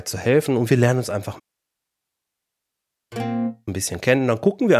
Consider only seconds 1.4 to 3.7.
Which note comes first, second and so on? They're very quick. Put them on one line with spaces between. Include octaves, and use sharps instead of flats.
A#2 A#3 C4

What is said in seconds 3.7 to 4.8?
ein bisschen kennen. Dann gucken wir